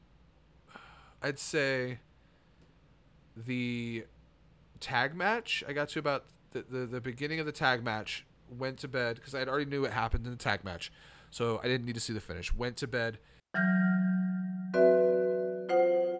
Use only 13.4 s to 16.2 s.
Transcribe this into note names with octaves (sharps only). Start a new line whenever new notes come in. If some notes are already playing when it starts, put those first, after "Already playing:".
E3 F#3 F6 G6 A#6
C4 F#4 B4 D5 E5
F4 C5 F#5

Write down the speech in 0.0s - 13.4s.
I'd say, the tag match. I got to about the, the, the beginning of the tag match. Went to bed because I already knew what happened in the tag match, so I didn't need to see the finish. Went to bed,